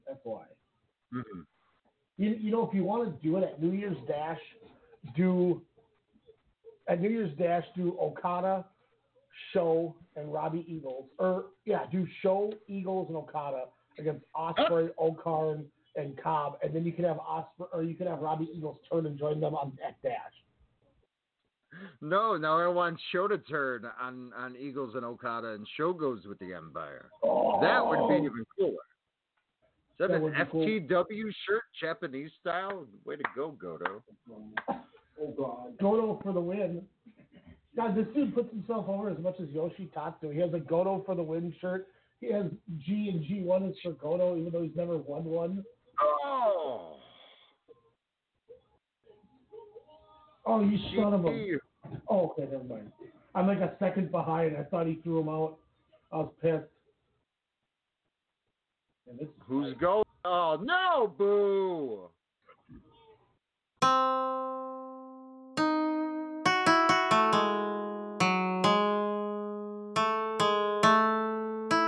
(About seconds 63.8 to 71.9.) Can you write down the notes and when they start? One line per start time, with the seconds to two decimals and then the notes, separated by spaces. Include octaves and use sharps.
63.82 C4
65.57 D#4
66.46 F#4
66.66 E4
66.89 F#4
67.11 A3
67.33 G#3
68.20 F#3
68.64 G#3
69.96 A3
70.40 G#3
70.83 A3
71.71 E4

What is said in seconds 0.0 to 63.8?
That's why. Mm-hmm. You you know, if you want to do it at New Year's Dash, do at New Year's Dash do Okada, SHO, and Robbie Eagles, or yeah, do SHO Eagles and Okada against Ospreay, ah! O-Khan, and Cobb, and then you could have Ospreay or you could have Robbie Eagles turn and join them on at Dash. No, now I want SHO to turn on, on Eagles and Okada, and SHO goes with the Empire. That would be oh! even cooler. Is that, That an be cool. FTW shirt, Japanese style? Way to go, Goto. Oh God. Goto for the win. God, this dude puts himself over as much as Yoshi Tatsu. He has a Goto for the win shirt. He has G and G one is for Goto, even though he's never won one. Oh, Oh, you son of a. Oh, okay, never mind. I'm like a second behind. I thought he threw him out. I was pissed. And this is who's going? Oh, no, boo.